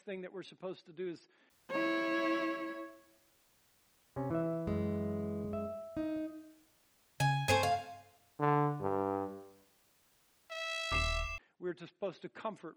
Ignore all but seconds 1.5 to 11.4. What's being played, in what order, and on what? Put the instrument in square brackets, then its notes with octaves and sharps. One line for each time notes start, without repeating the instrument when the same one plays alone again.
[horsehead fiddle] E4 C#5
[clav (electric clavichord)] C3 C#4
E3 E5
[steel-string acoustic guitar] F#2 G#3
[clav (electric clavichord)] E5
[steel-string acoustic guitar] D#4
[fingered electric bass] C#3 [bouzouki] G#5
[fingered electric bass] G2 C4 [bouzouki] A3 C5 G#5
[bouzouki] F5
[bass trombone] D3
G2
[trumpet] E5
[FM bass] D#1 [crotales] D6 C7 E7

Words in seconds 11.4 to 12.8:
we're supposed to comfort